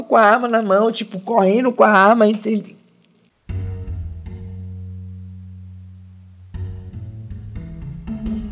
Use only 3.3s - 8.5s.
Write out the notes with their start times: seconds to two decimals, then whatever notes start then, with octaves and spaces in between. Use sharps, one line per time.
3.49 F#2
3.87 E2
4.26 F#2
6.54 F#2
6.93 A2
7.30 G#2
7.55 E3
7.82 C#3
8.07 A3
8.26 G#3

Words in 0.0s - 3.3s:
com a arma na mão, tipo, correndo com a arma. Entende?